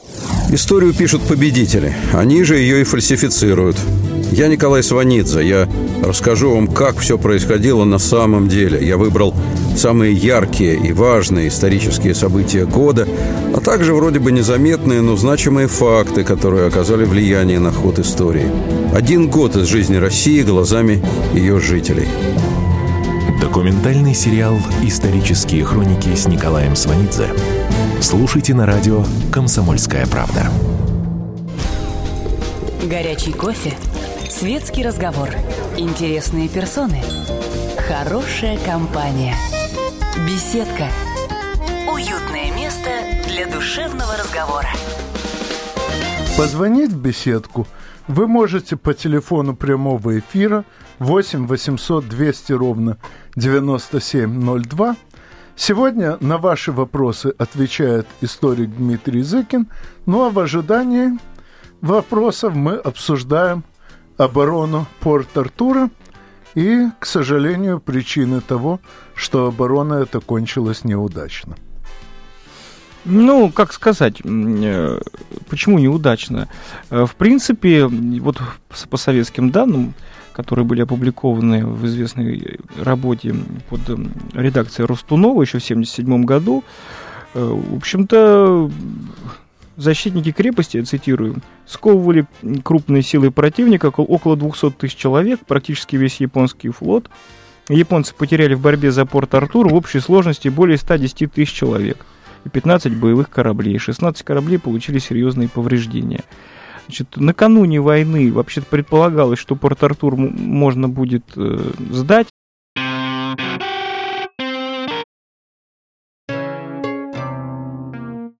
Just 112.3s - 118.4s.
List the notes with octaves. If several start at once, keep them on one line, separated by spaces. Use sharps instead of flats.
C3
C3 F#3
F#4 G4
C4
D4 A#4
C#3 E3 C#4
G#4 C#5
E2 C3 D5
A#3